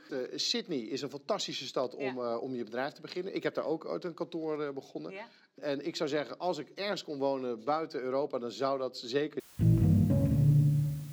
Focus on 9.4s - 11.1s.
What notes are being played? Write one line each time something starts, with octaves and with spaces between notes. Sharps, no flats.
A1 A#2 E3
G2 D#3 A#3
D1 C#3 A3 C#4
A#2 D3